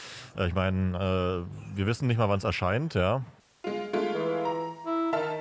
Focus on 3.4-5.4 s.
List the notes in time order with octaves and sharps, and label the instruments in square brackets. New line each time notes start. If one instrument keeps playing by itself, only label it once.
[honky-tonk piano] G#3 F4
G#3 A3 F4
[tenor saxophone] E3
[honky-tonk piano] A#5
[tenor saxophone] E4
[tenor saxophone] D#3 [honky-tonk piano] E5 A5 F6